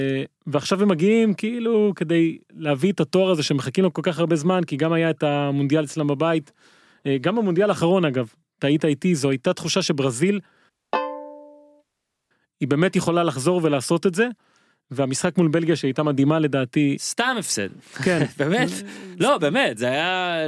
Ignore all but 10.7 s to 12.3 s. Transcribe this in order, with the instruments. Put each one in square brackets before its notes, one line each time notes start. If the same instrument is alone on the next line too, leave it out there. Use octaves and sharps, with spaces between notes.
[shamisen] D4 C5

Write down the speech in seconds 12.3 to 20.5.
היא באמת יכולה לחזור ולעשות את זה. והמשחק מול בלגיה שהייתה מדהימה לדעתי סתם הפסד כן באמת לא באמת זה היה